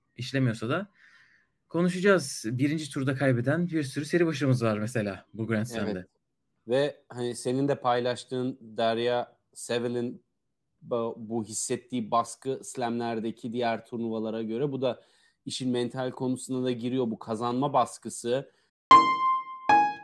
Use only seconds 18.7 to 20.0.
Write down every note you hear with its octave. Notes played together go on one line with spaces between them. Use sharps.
C6
G#5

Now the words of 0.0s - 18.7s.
İşlemiyorsa da konuşacağız. Birinci turda kaybeden bir sürü seri başımız var mesela bu Grand Slam'de. Evet. Ve hani senin de paylaştığın Derya Sevil'in bu hissettiği baskı slamlerdeki diğer turnuvalara göre bu da işin mental konusuna da giriyor. Bu kazanma baskısı,